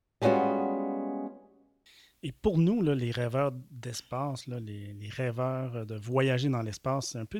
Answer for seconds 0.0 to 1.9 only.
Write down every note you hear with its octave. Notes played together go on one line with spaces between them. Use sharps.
G3 G#3 B3 C#4 F4 F#4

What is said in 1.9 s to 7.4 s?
Et pour nous, les rêveurs d'espace, les, rêveurs de voyager dans l'espace, c'est un peu